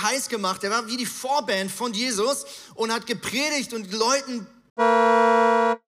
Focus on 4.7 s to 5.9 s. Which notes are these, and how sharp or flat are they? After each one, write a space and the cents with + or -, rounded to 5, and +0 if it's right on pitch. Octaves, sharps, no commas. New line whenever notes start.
A#3 -40 B4 -35